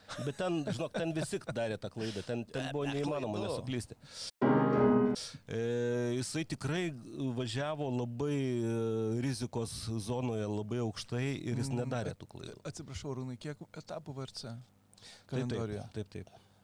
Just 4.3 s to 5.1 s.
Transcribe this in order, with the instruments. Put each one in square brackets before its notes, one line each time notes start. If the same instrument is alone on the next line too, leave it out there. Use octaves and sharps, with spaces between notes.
[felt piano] C3 D#3 G#3 C#4 G4
G#4
C2 B2 G#3 G#4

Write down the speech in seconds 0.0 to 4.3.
bet ten, žinok, ten visi darė tą klaidą, ten, ten buvo neįmanoma nesuklysti.